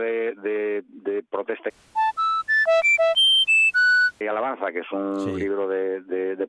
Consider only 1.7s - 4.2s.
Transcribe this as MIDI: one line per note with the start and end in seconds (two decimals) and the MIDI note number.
1.96 2.10 81
2.17 2.41 88
2.48 2.66 93
2.67 2.83 76
2.83 2.95 98
2.99 3.14 76
3.16 3.43 103
3.48 3.69 100
3.74 4.06 90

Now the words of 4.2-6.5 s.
y Alabanza, que es un Sí. libro de,